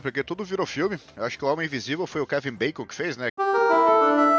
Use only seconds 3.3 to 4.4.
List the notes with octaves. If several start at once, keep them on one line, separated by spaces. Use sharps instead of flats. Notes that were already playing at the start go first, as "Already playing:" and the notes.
G4
A#4
E4
A4
D4
E5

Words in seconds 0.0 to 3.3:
Porque tudo virou filme. Eu acho que o Homem Invisível foi o Kevin Bacon que fez, né?